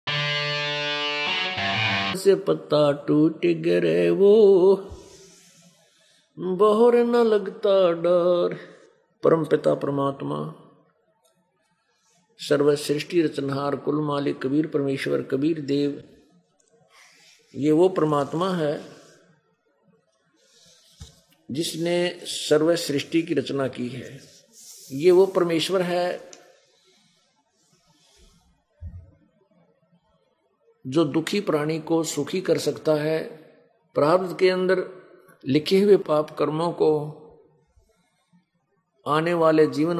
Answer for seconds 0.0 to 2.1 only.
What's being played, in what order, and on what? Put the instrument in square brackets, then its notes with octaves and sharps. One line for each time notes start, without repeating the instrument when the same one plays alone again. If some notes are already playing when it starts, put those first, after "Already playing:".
[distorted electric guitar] D3
F#3
G2
A2
G2